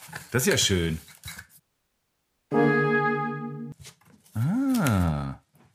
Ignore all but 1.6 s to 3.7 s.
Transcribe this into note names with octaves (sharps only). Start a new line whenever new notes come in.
D3 A#3 G#4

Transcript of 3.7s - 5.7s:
Ah.